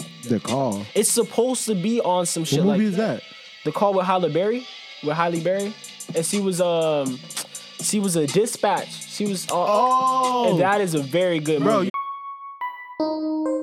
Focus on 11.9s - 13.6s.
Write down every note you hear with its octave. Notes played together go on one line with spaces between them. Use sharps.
C#6
B5
D#4
C5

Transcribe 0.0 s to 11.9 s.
The call. It's supposed to be on some shit. What movie like is that? the call with Halle Berry, with Halle Berry, and she was um, she was a dispatch. She was uh, Oh, and that is a very good bro, movie.